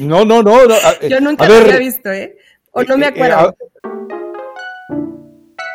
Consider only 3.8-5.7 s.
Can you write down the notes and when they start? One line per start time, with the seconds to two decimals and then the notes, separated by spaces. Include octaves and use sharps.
3.84 A3 A#3 F#4 G4
4.10 F4 G#4 D#5
4.34 G#4 C5
4.56 F#5 F#6
4.89 F2 A#2 D3 D4 E4
5.59 E5 F#5 E6 F#6 B6 C#7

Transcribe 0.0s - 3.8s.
No, no, no. Yo nunca lo había visto, ¿eh? O no me acuerdo